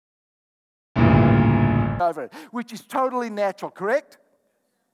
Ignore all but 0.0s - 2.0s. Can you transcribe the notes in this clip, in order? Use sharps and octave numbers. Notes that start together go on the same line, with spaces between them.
A1 D2 G2 A#2 C#3 E3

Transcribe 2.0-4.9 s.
over it, which is totally natural, correct?